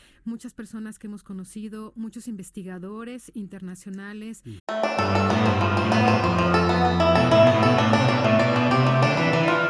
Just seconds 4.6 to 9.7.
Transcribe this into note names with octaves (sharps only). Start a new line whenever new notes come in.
A3
D4
G2 A4
A4
A2 B3
G2 C5
G2 F3
G2
A2 C5
B3
A2 C5
G2
F2 C5
F3
A4
B3
B3
E4
B2 A4
A2 E4
B2 B3
A2
B2 A4
A2 D4
D4
C3
B2 D5
A2 A3
B2 D5
D4
C3 G4
A3
D3 D4
E3 B4
E3 D5
F4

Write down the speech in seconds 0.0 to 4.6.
Muchas personas que hemos conocido, muchos investigadores internacionales